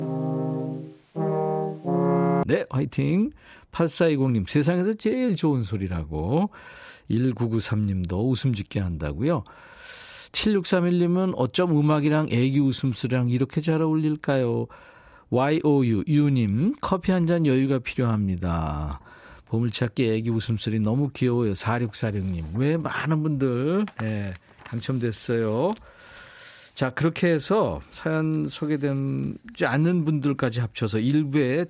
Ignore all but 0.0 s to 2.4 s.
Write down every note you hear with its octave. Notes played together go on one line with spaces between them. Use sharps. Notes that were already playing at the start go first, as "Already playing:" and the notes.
Already playing: C3 D#3
D#3 G3
C#3 F3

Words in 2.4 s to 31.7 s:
네, 화이팅. 8420님, 세상에서 제일 좋은 소리라고. 1993님도 웃음 짓게 한다고요. 7631님은 어쩜 음악이랑 애기 웃음소리랑 이렇게 잘 어울릴까요? YOU, 유님, 커피 한잔 여유가 필요합니다. 보물찾기 애기 웃음소리 너무 귀여워요. 4646님. 왜 많은 분들, 예, 당첨됐어요. 자, 그렇게 해서 사연 소개되지 않는 분들까지 합쳐서 1부에